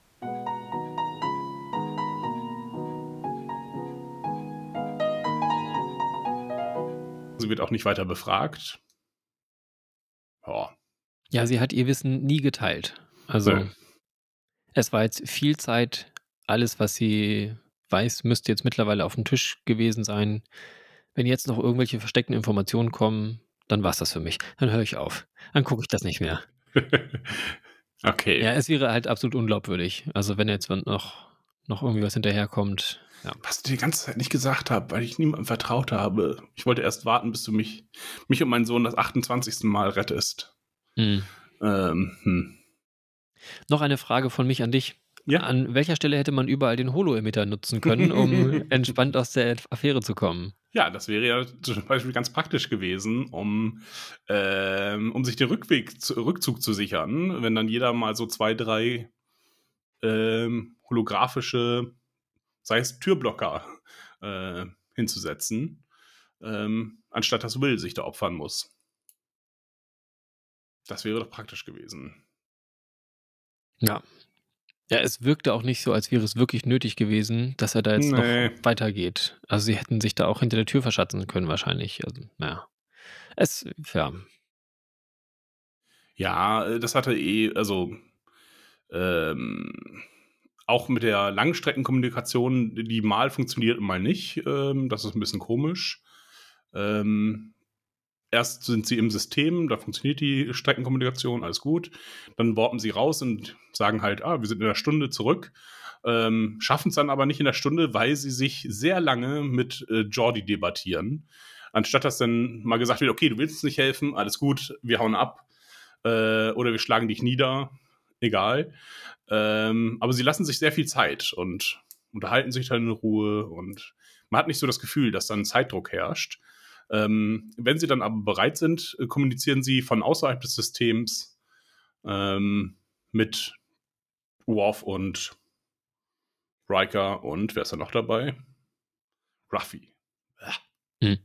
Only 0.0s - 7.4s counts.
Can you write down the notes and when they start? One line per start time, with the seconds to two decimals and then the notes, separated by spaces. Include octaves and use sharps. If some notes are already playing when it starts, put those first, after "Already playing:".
0.22 B2 G#3 B3 F#5
0.46 A#5
0.72 D#3 F#3 B3 A#5
0.98 A#5
1.22 C#3 F3 G#3 B5
1.72 D#3 G#3 B3 A#5
1.98 B5
2.22 B2 A#3 A#5
2.74 D#3 F#3 B3
3.24 C#3 F#3 A#3 G#5
3.49 A#5
3.73 C#3 F3 B3
4.24 D#3 G#3 B3 G#5
4.74 D#3 G#3 B3 F5
5.00 D#5
5.24 D#3 A#3 B5
5.42 G#5
5.50 A#5
5.74 C#3 F#3 B3 A#5
6.00 A#5
6.14 A#5
6.25 B2 F#3 B3 G#5
6.50 D#5
6.58 F5
6.66 D#5
6.75 D#3 F#3 B3 B4